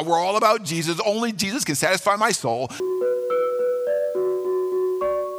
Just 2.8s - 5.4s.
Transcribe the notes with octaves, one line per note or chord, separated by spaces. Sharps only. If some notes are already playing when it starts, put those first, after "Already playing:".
Already playing: F#4
B4
B4 E6
B4
D5
F#4
F#4
F#4
D5 C#6